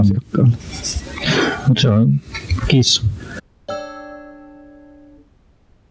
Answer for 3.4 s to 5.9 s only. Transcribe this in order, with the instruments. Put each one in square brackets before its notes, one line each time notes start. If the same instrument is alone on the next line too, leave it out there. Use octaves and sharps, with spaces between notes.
[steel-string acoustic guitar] D4 A4 C#5 [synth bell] D5 G5 E6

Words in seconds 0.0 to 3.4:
asiakkaalle. Mutta se on kiss.